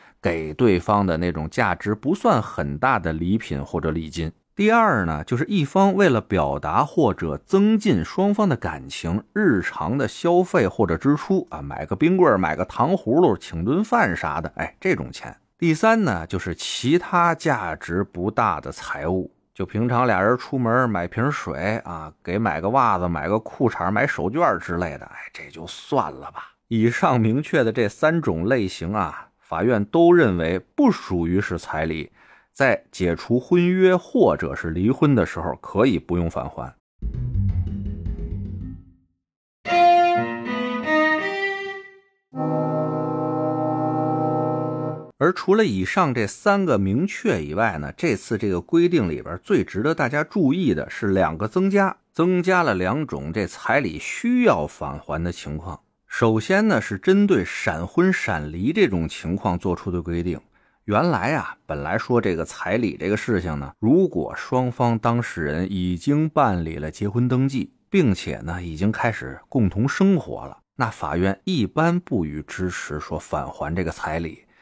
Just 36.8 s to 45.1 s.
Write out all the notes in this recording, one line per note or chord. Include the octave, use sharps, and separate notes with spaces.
A#1
B2
G2
F2
G2
E2
A#1
E2
G2
F#2
C4
F4 F5
A#2
A3 B3
D#4
G4
B2 D#3 C4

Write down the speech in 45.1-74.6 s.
而除了以上这三个明确以外呢，这次这个规定里边最值得大家注意的是两个增加，增加了两种这彩礼需要返还的情况。首先呢，是针对闪婚闪离这种情况做出的规定。原来啊，本来说这个彩礼这个事情呢，如果双方当事人已经办理了结婚登记，并且呢，已经开始共同生活了。那法院一般不予支持说返还这个彩礼。